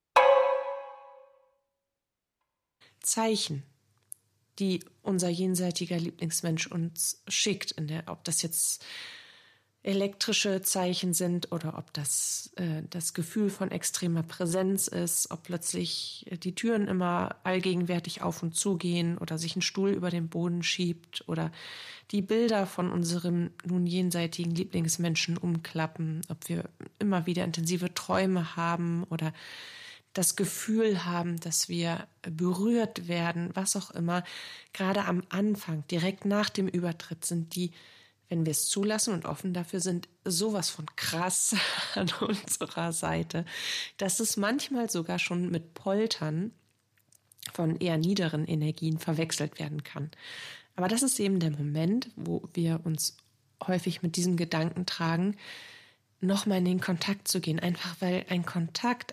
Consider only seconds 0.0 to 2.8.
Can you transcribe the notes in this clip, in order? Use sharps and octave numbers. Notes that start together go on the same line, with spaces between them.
C5 C#5 G#5 B5